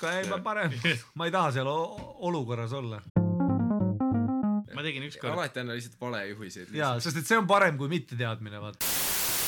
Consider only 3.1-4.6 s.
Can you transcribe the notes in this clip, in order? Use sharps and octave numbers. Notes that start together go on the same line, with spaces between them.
G#2 F3
C#4
G#2 C4
A#3
G#3
G#2 F#3
C4
G#2 A#3
C4
G#3